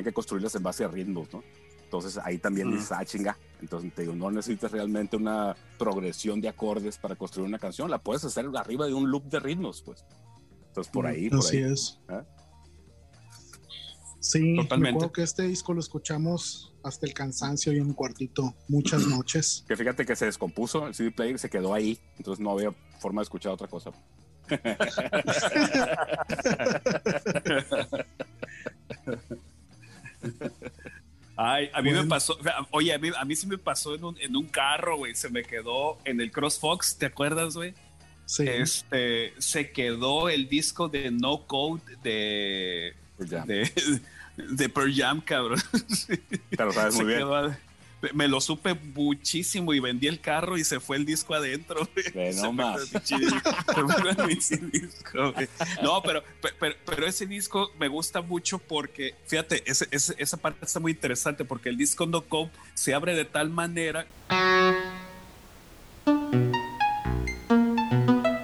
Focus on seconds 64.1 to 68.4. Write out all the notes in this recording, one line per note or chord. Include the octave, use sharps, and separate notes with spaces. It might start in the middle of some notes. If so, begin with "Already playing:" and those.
F#3
D4
B2
A#5
G#5
B1
C7
A#3
A5
B2
B3
E5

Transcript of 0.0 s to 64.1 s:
que construirlas en base a ritmos, ¿no? Entonces ahí también dices, ah, chinga. Entonces te digo, no necesitas realmente una progresión de acordes para construir una canción, la puedes hacer arriba de un loop de ritmos, pues. Entonces, por ahí. Por Así ahí. es. ¿Eh? Sí, Totalmente. que este disco lo escuchamos hasta el cansancio y un cuartito muchas noches. Que fíjate que se descompuso el CD player, se quedó ahí, entonces no había forma de escuchar otra cosa. Ay, a mí me pasó, oye, a mí, a mí sí me pasó en un, en un carro, güey, se me quedó en el CrossFox, ¿te acuerdas, güey? Este, se quedó el disco de No Code de, de, de Pearl Jam, cabrón. Pero sabes muy bien. Me lo supe muchísimo y vendí el carro y se fue el disco adentro. no más. no, pero, pero, ese disco me gusta mucho porque, fíjate, esa parte está muy interesante porque el disco No Code se abre de tal manera,